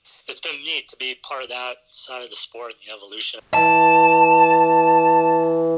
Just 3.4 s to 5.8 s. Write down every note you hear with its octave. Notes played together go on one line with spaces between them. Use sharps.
E3 A5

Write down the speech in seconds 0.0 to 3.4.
it's been neat to be part of that side of the sport and the evolution